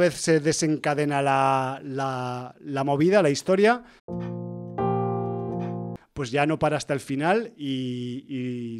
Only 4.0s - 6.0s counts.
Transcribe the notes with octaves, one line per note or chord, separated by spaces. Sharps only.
A#2 F3
A#2 F3 G4
A#2 F3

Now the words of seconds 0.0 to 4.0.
vez se desencadena la, la, movida, la historia,